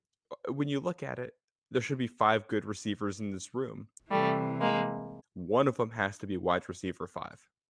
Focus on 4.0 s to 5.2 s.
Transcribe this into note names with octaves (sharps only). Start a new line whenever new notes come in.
C3 E3 G3 A3
G#3 A#3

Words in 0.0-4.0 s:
uh, when you look at it, there should be five good receivers in this room.